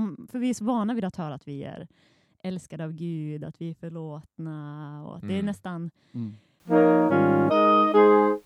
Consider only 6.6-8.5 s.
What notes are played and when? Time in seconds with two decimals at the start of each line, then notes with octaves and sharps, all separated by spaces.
6.68 F3 A#3 D#4 A#4 C#5
7.09 G#2 D#3 G3 C#4 F4
7.49 G#3 D#4 A#4 D#5
7.90 G#3 D#4 G#4 C5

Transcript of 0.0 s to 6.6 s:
För vi är så vana vid att höra att vi är älskade av Gud, att vi är förlåtna och att det är Mm. nästan... Mm.